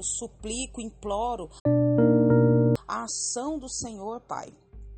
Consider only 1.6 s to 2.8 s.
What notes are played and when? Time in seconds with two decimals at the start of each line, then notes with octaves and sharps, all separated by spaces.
1.65 B2 D4 D5
1.98 A#3 D#4 A#4
2.30 B2 A#4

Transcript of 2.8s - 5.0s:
a ação do Senhor, Pai.